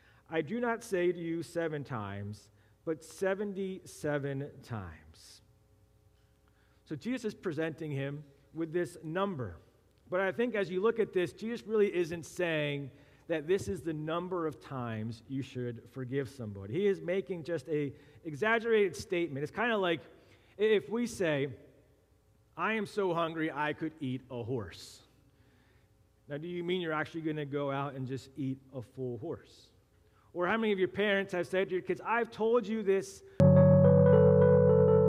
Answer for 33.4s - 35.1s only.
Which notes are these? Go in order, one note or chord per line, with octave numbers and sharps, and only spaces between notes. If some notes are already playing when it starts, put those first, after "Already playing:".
Already playing: G2 D3 F#3 C#5
C#5
B4
B4
A4
B4
A4
A4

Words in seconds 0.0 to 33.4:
I do not say to you seven times, but 77 times. So Jesus is presenting him with this number. But I think as you look at this, Jesus really isn't saying that this is the number of times you should forgive somebody. He is making just a exaggerated statement. It's kind of like if we say, I am so hungry I could eat a horse. Now, do you mean you're actually going to go out and just eat a full horse? Or how many of your parents have said to your kids, I've told you this